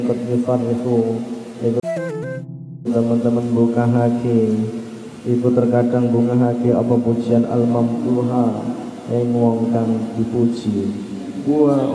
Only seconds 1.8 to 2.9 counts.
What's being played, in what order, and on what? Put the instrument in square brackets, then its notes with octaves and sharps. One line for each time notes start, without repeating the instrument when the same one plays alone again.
[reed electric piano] F3 [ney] E5
[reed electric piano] E3 [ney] C5
[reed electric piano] D3 [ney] A4
[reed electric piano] C3 [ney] C5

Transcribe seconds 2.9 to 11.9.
teman-teman buka haki Ibu terkadang bunga hati apa pujian al-mamtuha yang wong kang dipuji Gua